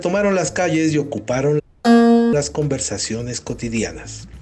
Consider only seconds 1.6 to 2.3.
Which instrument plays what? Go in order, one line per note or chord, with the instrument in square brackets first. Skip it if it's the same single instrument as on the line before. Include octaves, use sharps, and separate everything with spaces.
[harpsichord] A#3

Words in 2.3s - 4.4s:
las conversaciones cotidianas.